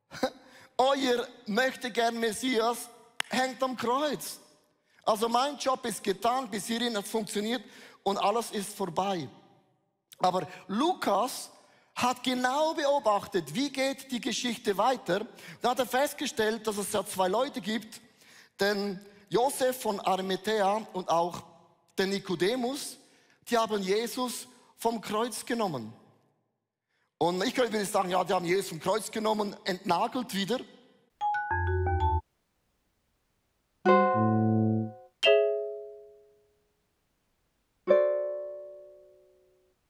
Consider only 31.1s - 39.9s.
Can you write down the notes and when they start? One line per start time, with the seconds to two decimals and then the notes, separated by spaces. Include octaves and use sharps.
31.21 G#5
31.34 F#6
31.51 F2
31.67 F#4
31.87 D#2
32.00 A5
33.85 G3 F#4 C5
34.15 A2
35.23 G#4 C#5 E5 E7 F7 G7
37.87 F#4 A4 C5 D5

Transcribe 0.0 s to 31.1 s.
Euer möchte gern Messias hängt am Kreuz. Also mein Job ist getan, bis hierhin hat es funktioniert und alles ist vorbei. Aber Lukas hat genau beobachtet, wie geht die Geschichte weiter. Da hat er festgestellt, dass es ja zwei Leute gibt, den Josef von Arimathea und auch den Nikodemus, die haben Jesus vom Kreuz genommen. Und ich könnte sagen, ja, die haben Jesus vom Kreuz genommen, entnagelt wieder.